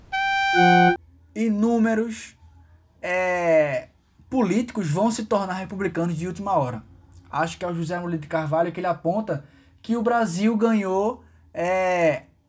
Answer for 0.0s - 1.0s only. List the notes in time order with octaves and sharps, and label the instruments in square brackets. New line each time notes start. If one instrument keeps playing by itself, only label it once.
[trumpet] G5
[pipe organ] F3 F#5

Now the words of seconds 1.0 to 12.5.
inúmeros é, políticos vão se tornar republicanos de última hora. Acho que é o José Molina de Carvalho que ele aponta que o Brasil ganhou é,